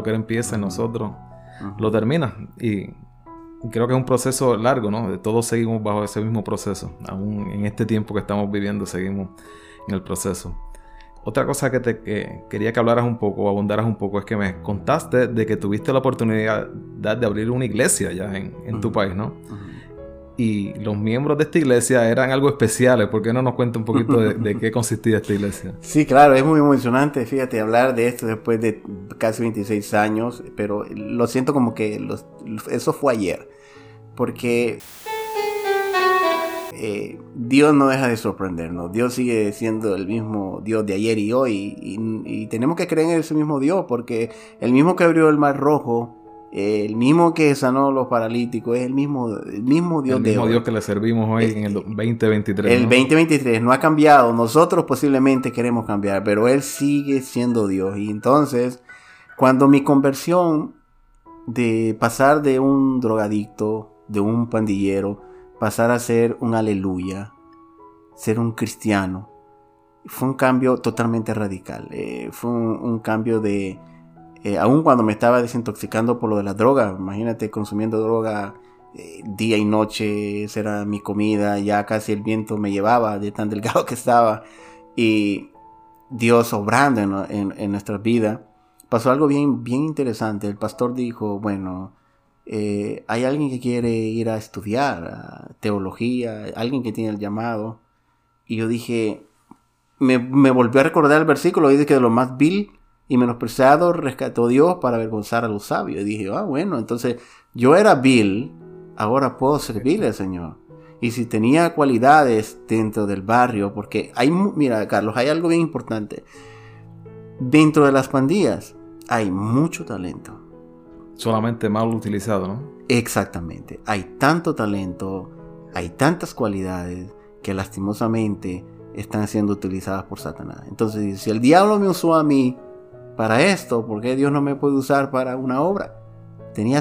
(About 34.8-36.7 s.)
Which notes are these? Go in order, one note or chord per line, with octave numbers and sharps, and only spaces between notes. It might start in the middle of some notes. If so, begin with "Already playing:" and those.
A4
G#4
G4
F#4
E4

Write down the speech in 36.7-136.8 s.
eh, Dios no deja de sorprendernos, Dios sigue siendo el mismo Dios de ayer y hoy, y, y tenemos que creer en ese mismo Dios, porque el mismo que abrió el mar rojo, el mismo que sanó los paralíticos, es el mismo, el mismo Dios el de mismo hoy. Dios que le servimos hoy en el 2023. El ¿no? 2023 no ha cambiado. Nosotros posiblemente queremos cambiar, pero Él sigue siendo Dios. Y entonces, cuando mi conversión de pasar de un drogadicto, de un pandillero, pasar a ser un aleluya, ser un cristiano, fue un cambio totalmente radical. Eh, fue un, un cambio de... eh, aun cuando me estaba desintoxicando por lo de la droga, imagínate consumiendo droga eh, día y noche, esa era mi comida, ya casi el viento me llevaba de tan delgado que estaba. Y Dios obrando en, en- en nuestra vida, pasó algo bien, bien interesante. El pastor dijo, bueno, eh, hay alguien que quiere ir a estudiar teología, alguien que tiene el llamado. Y yo dije, me, me volvió a recordar el versículo, dice que de lo más vil y menospreciado rescató Dios para avergonzar a los sabios. Y dije, ah, bueno, entonces yo era vil, ahora puedo servirle al Señor. Y si tenía cualidades dentro del barrio, porque hay, mira, Carlos, hay algo bien importante. Dentro de las pandillas hay mucho talento. Solamente mal utilizado, ¿no? Exactamente. Hay tanto talento, hay tantas cualidades que lastimosamente están siendo utilizadas por Satanás. Entonces, si el diablo me usó a mí para esto, ¿por qué Dios no me puede usar para una obra? Tenía